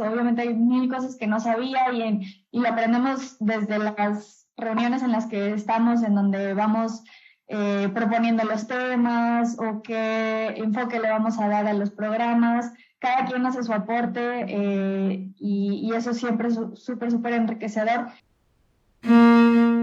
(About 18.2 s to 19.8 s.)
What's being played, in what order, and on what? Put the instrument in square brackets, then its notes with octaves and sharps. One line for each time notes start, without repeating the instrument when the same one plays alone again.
[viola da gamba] A#3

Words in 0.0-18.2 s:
Obviamente hay mil cosas que no sabía y, y lo aprendemos desde las reuniones en las que estamos, en donde vamos eh, proponiendo los temas o qué enfoque le vamos a dar a los programas. Cada quien hace su aporte eh, y, eso siempre es súper, súper enriquecedor.